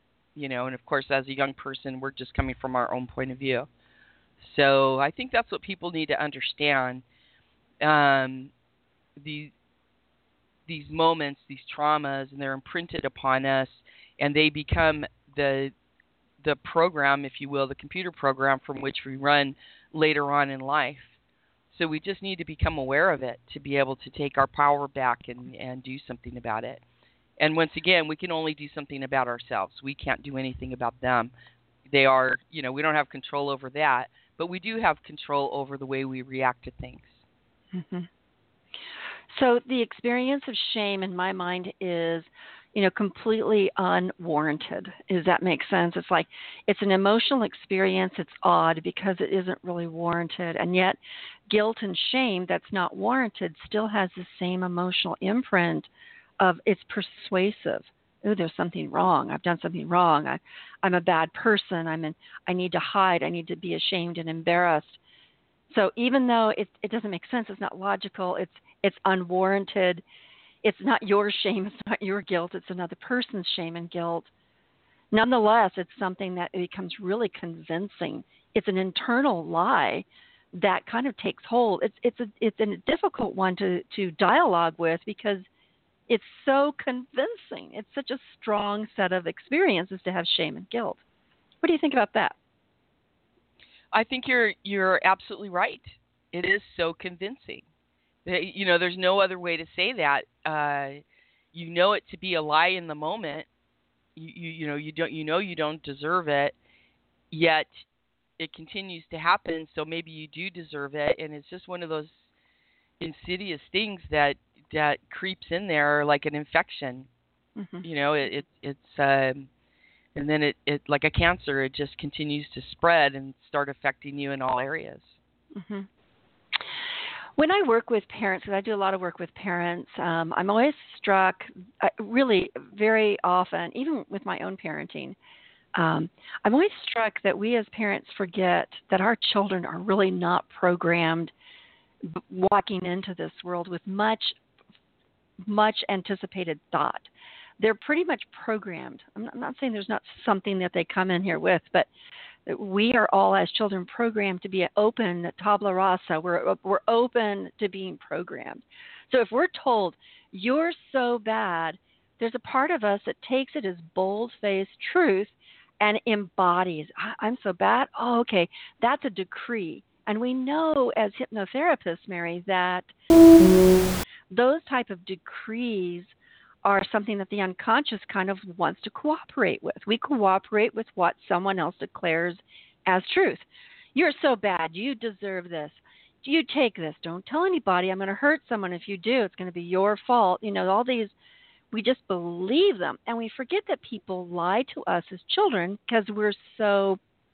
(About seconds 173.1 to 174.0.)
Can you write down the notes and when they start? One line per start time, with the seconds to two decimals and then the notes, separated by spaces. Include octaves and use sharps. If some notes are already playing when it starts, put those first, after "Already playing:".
Already playing: E4
173.40 F#3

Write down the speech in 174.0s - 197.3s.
those type of decrees are something that the unconscious kind of wants to cooperate with we cooperate with what someone else declares as truth. You're so bad. You deserve this. You take this. Don't tell anybody. I'm going to hurt someone if you do. It's going to be your fault. You know, all these, we just believe them. And we forget that people lie to us as children because we're so